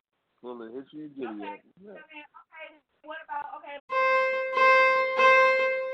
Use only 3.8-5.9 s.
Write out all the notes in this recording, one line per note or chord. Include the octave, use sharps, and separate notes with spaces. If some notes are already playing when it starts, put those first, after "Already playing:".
C5
C5
C5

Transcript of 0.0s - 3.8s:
Full of hit you and giddy Okay. up. So then, okay, what about okay?